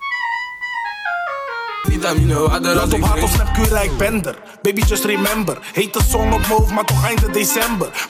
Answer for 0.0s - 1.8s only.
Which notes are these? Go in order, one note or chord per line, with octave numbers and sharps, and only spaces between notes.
C#6
B5
A#5
B5
B5
A#5
G#5
F5
C#5
A#4
G#4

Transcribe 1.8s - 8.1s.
vitamine water als Laat op hart of snap Cura, ik ben er Baby just remember Hete song op hoofd, maar toch einde december.